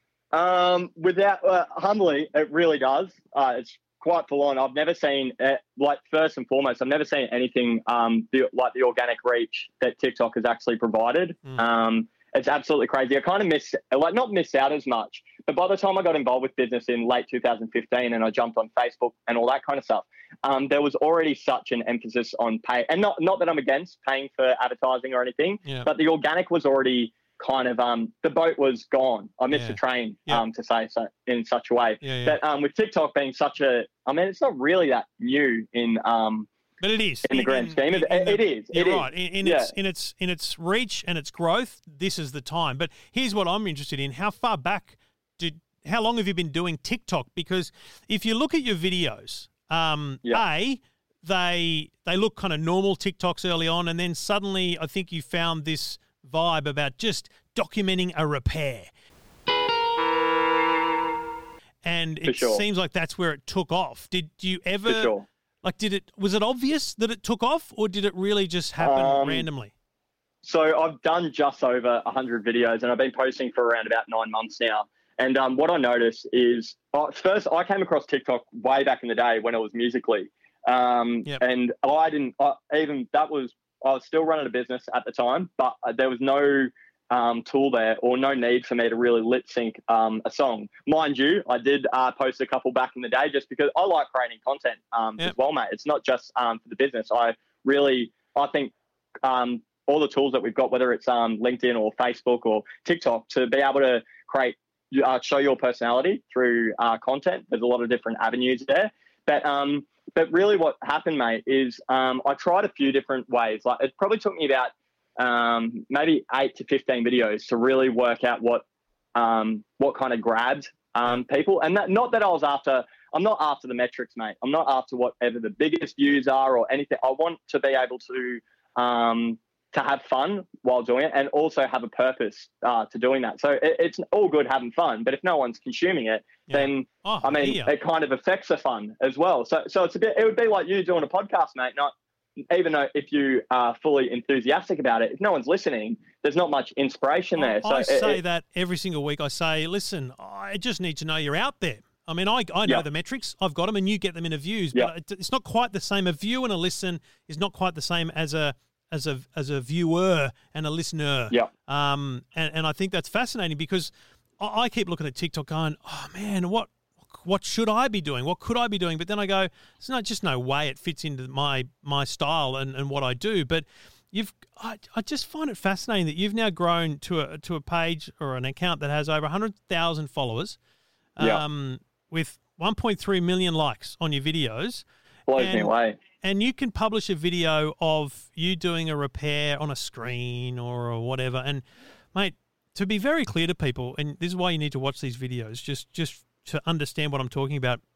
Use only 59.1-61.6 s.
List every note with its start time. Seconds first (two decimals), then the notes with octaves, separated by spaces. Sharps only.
59.48 G#4 B4
59.69 A#4
59.98 E3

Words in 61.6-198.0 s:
and For it sure. seems like that's where it took off. Did you ever? For sure. Like, did it? Was it obvious that it took off, or did it really just happen Um, randomly? So I've done just over 100 videos and I've been posting for around about nine months now. And um, what I noticed is, uh, first, I came across TikTok way back in the day when it was Musical.ly. Um, Yep. And I didn't, even that was, I was still running a business at the time, but uh, there was no um, tool there or no need for me to really lip sync um, a song. Mind you, I did uh, post a couple back in the day just because I like creating content um, Yep. as well, mate. It's not just um, for the business. I really, I think um, all the tools that we've got, whether it's um, LinkedIn or Facebook or TikTok, to be able to create, uh, show your personality through uh, content. There's a lot of different avenues there. But um, but really, what happened, mate, is um, I tried a few different ways. Like it probably took me about um, maybe eight to fifteen videos to really work out what um, what kind of grabbed um, people. And that, not that I was after. I'm not after the metrics, mate. I'm not after whatever the biggest views are or anything. I want to be able to um, to have fun while doing it and also have a purpose uh, to doing that. So it, it's all good having fun, but if no one's consuming it, Yeah. then Oh, I mean, yeah. it kind of affects the fun as well. So so it's a bit. It would be like you doing a podcast, mate. Not even though if you are fully enthusiastic about it, if no one's listening, there's not much inspiration there. So I it- say it- that every single week. I say, listen, I just need to know you're out there. I mean, I, I know Yeah. the metrics. I've got them, and you get them in a views. But it- it's not quite the same. A view and a listen is not quite the same as a as a as a viewer and a listener. Yeah. Um. And, and I think that's fascinating because I, I keep looking at TikTok, going, oh man, what what should I be doing? What could I be doing? But then I go, there's no just no way it fits into my my style and, and what I do. But you've I, I just find it fascinating that you've now grown to a to a page or an account that has over hundred thousand followers, Yeah. um, with 1.3 million likes on your videos. blows me away. And you can publish a video of you doing a repair on a screen or, or whatever. And mate, to be very clear to people, and this is why you need to watch these videos, just just to understand what I'm talking about.